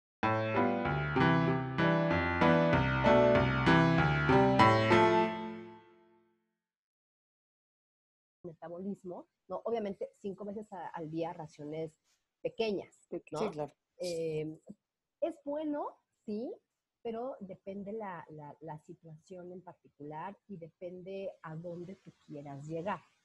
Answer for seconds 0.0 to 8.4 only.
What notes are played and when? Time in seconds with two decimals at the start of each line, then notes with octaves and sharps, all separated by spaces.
0.23 A2
0.54 G3 B3 F4
0.85 D2
1.16 C3 E3
1.48 C3
1.78 E3 G3 D4
2.10 F2
2.41 E3 B3 D4
2.73 C2
3.04 B2 A3 D4
3.35 C2
3.66 C3 E3
3.98 D2
4.29 C3 G3
4.59 A2
4.90 F3 A3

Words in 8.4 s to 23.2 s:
metabolismo, ¿no? Obviamente, cinco veces al día raciones pequeñas, ¿no? Sí, claro. Eh, es bueno, sí, pero depende la, la, la, situación en particular y depende a dónde tú quieras llegar,